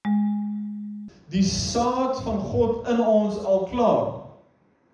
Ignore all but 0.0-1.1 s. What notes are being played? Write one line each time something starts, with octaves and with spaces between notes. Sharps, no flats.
G#3